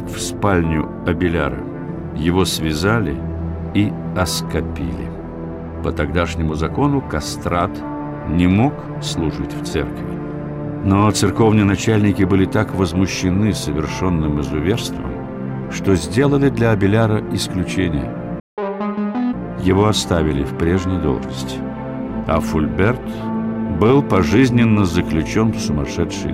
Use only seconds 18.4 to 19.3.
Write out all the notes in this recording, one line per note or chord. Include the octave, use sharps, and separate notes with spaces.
G#3
G3
G#3
G#3
B3